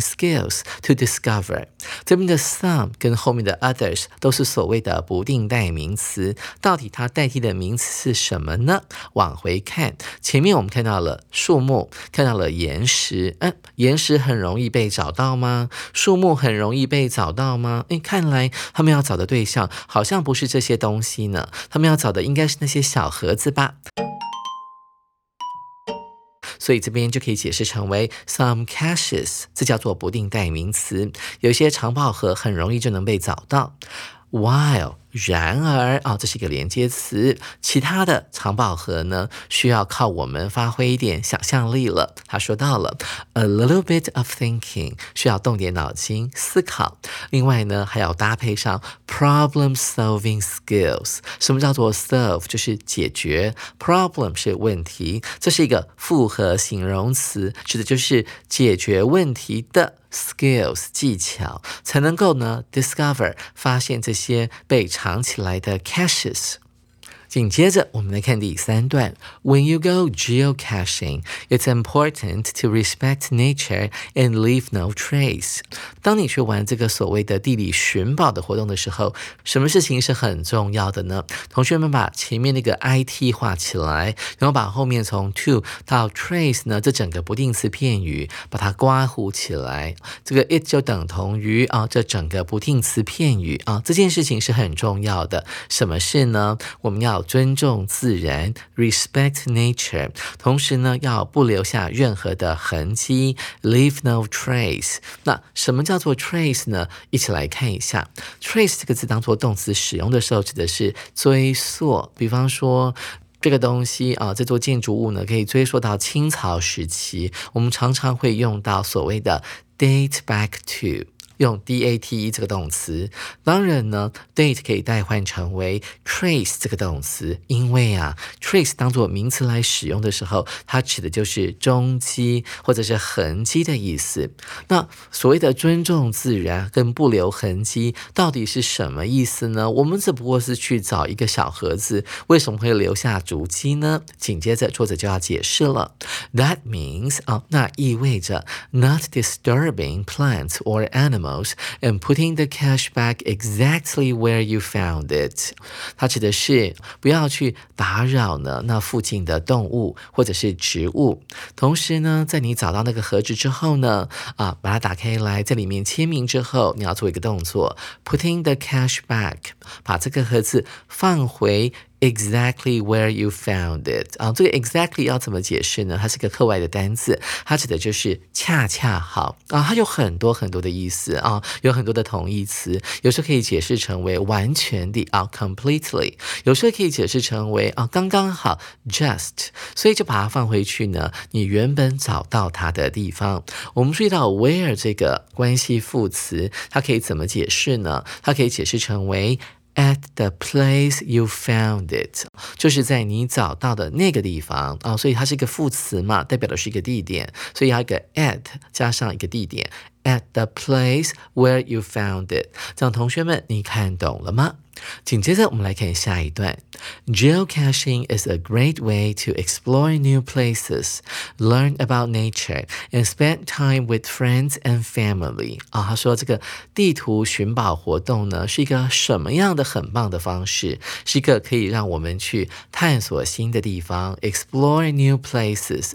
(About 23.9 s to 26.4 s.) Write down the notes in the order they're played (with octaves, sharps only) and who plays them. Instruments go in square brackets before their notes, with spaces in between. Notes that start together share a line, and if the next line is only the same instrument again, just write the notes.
[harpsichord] D3 G3 A#3 D4 F4 [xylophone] G#5
[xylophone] A#5
C6
C6
B5
[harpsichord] A3 D4 G4 [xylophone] A#5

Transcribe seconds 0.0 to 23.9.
skills to discover. 这边的 some 跟后面的 others 都是所谓的不定代名词，到底它代替的名词是什么呢？往回看，前面我们看到了树木，看到了岩石，嗯，岩石很容易被找到吗？树木很容易被找到吗？诶，看来他们要找的对象好像不是这些东西呢，他们要找的应该是那些小盒子吧，